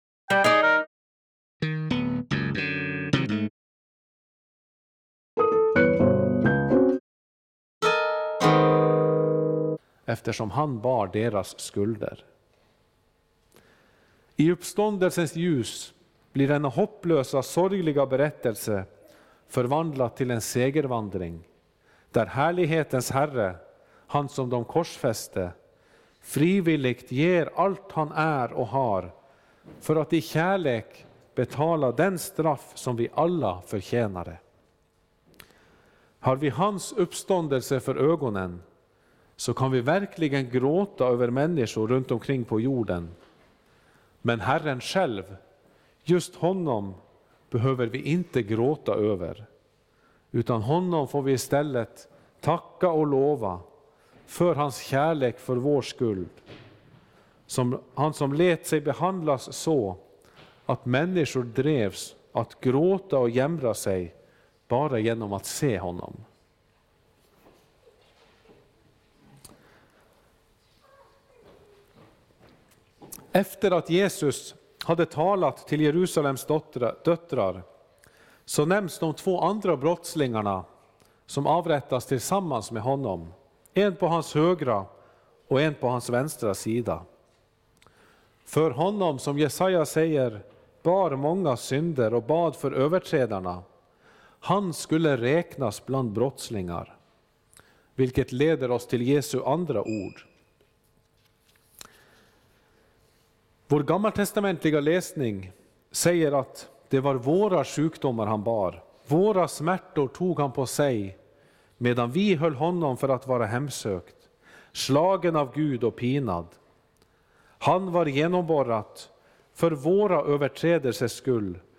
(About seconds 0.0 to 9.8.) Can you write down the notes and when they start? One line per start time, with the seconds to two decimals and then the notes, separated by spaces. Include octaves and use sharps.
0.30 G3 G5
0.44 D#4 G#4 D5
0.63 A#4
1.62 D#3
1.90 D1 B3
2.31 F#1 C#2 F#2
2.54 F#2 D3
3.13 C3 D#3 E3 F#3
3.29 G#2 A3
5.37 A4 A#4 D#6
5.52 A4
5.75 G1 E2 B4 C#5 F#6 C#7
5.99 G1 B2 C5 C#5
6.44 C#2 G6
6.70 C4 C#4 F#4 C5
7.82 A4 A#4 D#5 G#5
8.40 D#3 G#3 B3 C4